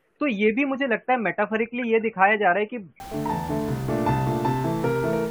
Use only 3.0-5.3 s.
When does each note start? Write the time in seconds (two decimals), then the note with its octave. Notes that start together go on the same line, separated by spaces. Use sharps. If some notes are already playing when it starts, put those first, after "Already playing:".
Already playing: G5
3.11 D3 A3
3.26 A#5
3.29 E2 A5
3.49 D3 A3
3.68 C2
3.88 A#2 A3 D4
4.06 C2 A5
4.26 A#2 A3 D4
4.45 C3 A5
4.64 E3 A3
4.83 C3 A#4
5.03 E3 A3
5.13 A#4